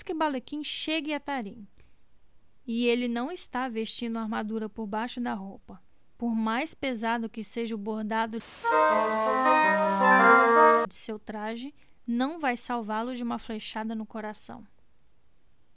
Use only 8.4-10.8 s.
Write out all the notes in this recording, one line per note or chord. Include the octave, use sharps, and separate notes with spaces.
A#4
D#4 C5
A3
A3
C4
D#4 D#5
G3
G3
C4 A5
G5
A#3 F5
A#3
D#4